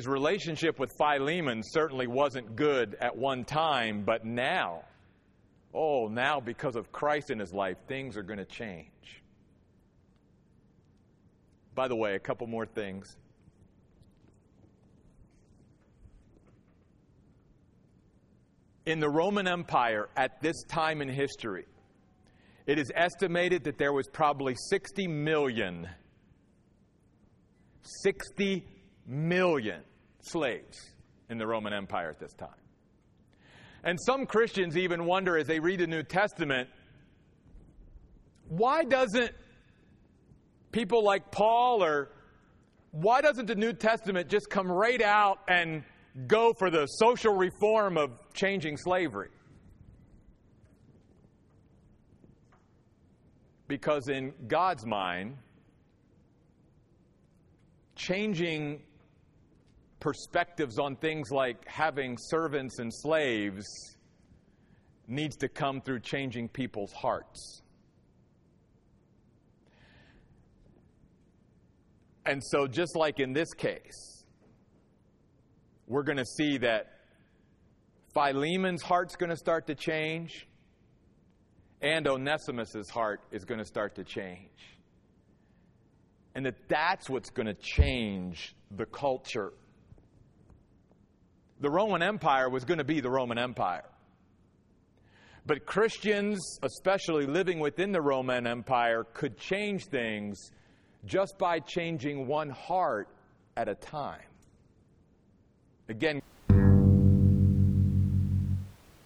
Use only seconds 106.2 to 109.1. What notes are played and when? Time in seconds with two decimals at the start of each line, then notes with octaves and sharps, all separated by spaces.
106.50 F#1 G2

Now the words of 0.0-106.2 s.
relationship with Philemon certainly wasn't good at one time, but now, oh, now because of Christ in his life, things are going to change. By the way, a couple more things. In the Roman Empire at this time in history, it is estimated that there was probably 60 million, 60 million slaves in the Roman Empire at this time. And some Christians even wonder as they read the New Testament, why doesn't people like Paul or why doesn't the New Testament just come right out and go for the social reform of changing slavery. Because in God's mind, changing perspectives on things like having servants and slaves needs to come through changing people's hearts. And so, just like in this case, we're going to see that Philemon's heart's going to start to change, and Onesimus's heart is going to start to change. And that that's what's going to change the culture. The Roman Empire was going to be the Roman Empire. But Christians, especially living within the Roman Empire, could change things just by changing one heart at a time. Again,